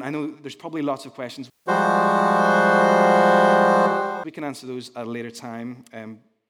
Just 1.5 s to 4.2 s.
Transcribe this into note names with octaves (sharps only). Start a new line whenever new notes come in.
F3 G3 G#3 F#4 C5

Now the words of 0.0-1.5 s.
I know there's probably lots of questions.